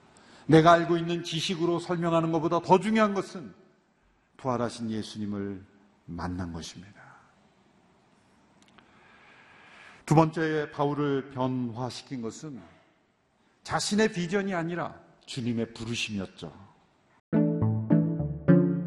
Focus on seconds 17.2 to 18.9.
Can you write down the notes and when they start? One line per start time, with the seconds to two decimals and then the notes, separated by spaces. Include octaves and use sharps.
17.33 E3 A3 D4
17.62 A2
17.90 E3 A3 D4
18.19 D2
18.48 D3 F3 C#4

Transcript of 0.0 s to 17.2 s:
내가 알고 있는 지식으로 설명하는 것보다 더 중요한 것은 부활하신 예수님을 만난 것입니다. 두 번째 바울을 변화시킨 것은 자신의 비전이 아니라 주님의 부르심이었죠.